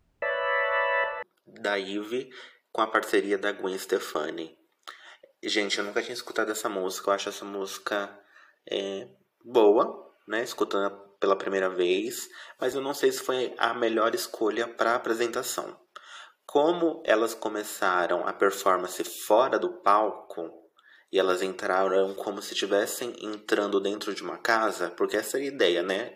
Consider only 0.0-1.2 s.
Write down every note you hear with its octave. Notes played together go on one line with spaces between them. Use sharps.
B4 C#5 D5 E5 A5 B5